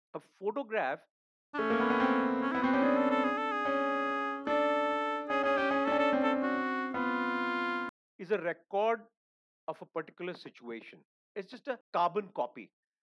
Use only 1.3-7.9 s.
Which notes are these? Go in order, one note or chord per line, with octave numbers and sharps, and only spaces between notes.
D4
A3 C#4
A#3
B3
B3
C4
C#4
B3 E4
C4 F#4
C#4 G4
D4 G#4
A4
A4
G#4
A4
G#4
C#4
D4 A4
C#4 G#4
C#4 G#4
C#4 G4
C#4 G#4
D4 A4
C#4
A4
C4
A4
F#4
B3 F4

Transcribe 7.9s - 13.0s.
is a record of a particular situation, it's just a carbon copy.